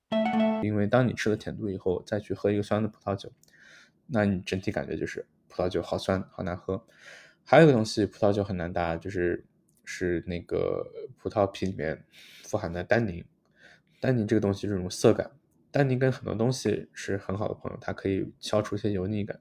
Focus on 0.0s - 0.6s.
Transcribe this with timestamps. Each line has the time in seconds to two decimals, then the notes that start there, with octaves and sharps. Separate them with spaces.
0.12 A3 E5
0.25 F#5
0.33 A3
0.40 E5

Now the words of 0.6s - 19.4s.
因为当你吃了甜度以后，再去喝一个酸的葡萄酒，那你整体感觉就是葡萄酒好酸，好难喝。还有一个东西，葡萄酒很难搭，就是是那个葡萄皮里面富含的单宁。单宁这个东西这种涩感，单宁跟很多东西是很好的朋友，它可以消除一些油腻感。